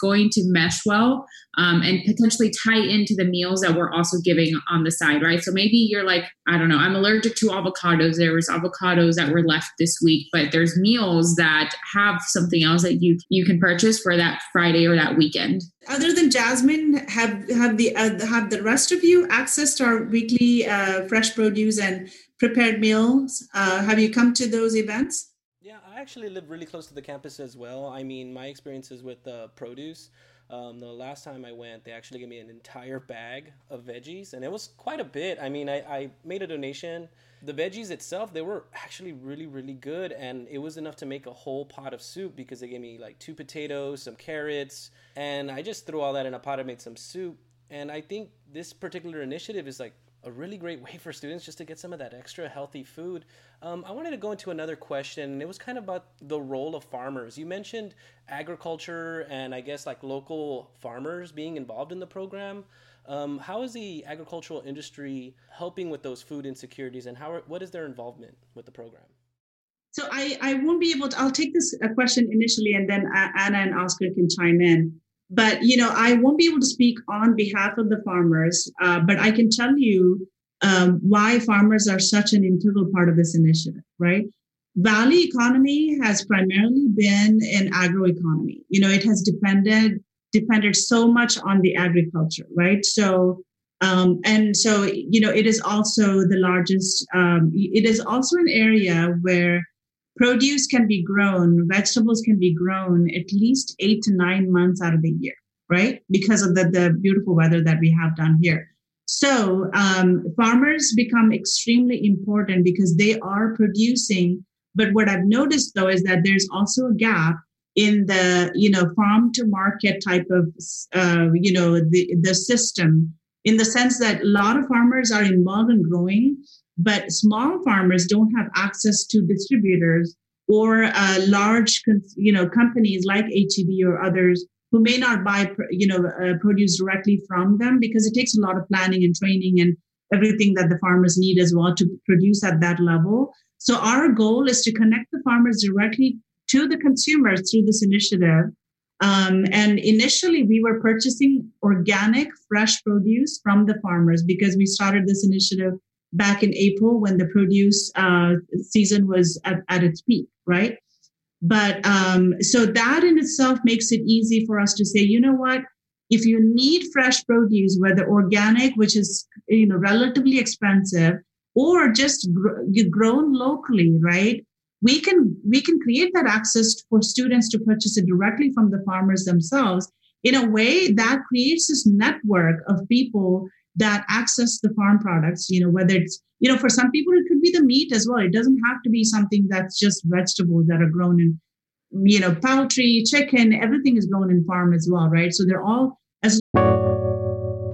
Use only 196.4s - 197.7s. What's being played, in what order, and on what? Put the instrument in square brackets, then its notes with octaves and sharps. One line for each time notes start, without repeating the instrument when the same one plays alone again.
[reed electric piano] F#2 A2 F#4 C#5 D5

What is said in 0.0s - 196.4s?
going to mesh well um, and potentially tie into the meals that we're also giving on the side, right? So maybe you're like, I don't know, I'm allergic to avocados. There was avocados that were left this week, but there's meals that have something else that you you can purchase for that Friday or that weekend. Other than Jasmine, have have the uh, have the rest of you accessed our weekly uh, fresh produce and prepared meals. Uh, have you come to those events? Yeah, I actually live really close to the campus as well. I mean, my experiences with the uh, produce. Um, the last time I went, they actually gave me an entire bag of veggies, and it was quite a bit. I mean, I, I made a donation. The veggies itself, they were actually really, really good, and it was enough to make a whole pot of soup because they gave me like two potatoes, some carrots, and I just threw all that in a pot and made some soup. And I think this particular initiative is like a really great way for students just to get some of that extra healthy food. Um, I wanted to go into another question, and it was kind of about the role of farmers. You mentioned agriculture and I guess like local farmers being involved in the program. Um, how is the agricultural industry helping with those food insecurities, and how what is their involvement with the program? So I, I won't be able to. I'll take this question initially, and then Anna and Oscar can chime in. But you know, I won't be able to speak on behalf of the farmers, uh, but I can tell you um, why farmers are such an integral part of this initiative. Right? Valley economy has primarily been an agroeconomy. You know, it has depended depended so much on the agriculture, right? So um, and so, you know, it is also the largest, um, it is also an area where produce can be grown, vegetables can be grown at least eight to nine months out of the year, right? Because of the, the beautiful weather that we have down here. So um, farmers become extremely important because they are producing. But what I've noticed though is that there's also a gap in the you know farm to market type of uh, you know the the system in the sense that a lot of farmers are involved in growing but small farmers don't have access to distributors or uh, large, you know, companies like HEB or others who may not buy, you know, uh, produce directly from them because it takes a lot of planning and training and everything that the farmers need as well to produce at that level. So our goal is to connect the farmers directly to the consumers through this initiative. Um, and initially, we were purchasing organic, fresh produce from the farmers because we started this initiative back in April when the produce uh, season was at, at, its peak, right? But um, so that in itself makes it easy for us to say, you know what? If you need fresh produce, whether organic, which is you know relatively expensive, or just gr- grown locally, right? We can we can create that access for students to purchase it directly from the farmers themselves. In a way, that creates this network of people that access the farm products, you know, whether it's, you know, for some people, it could be the meat as well. It doesn't have to be something that's just vegetables that are grown in, you know, poultry, chicken, everything is grown in farm as well, right? So they're all, as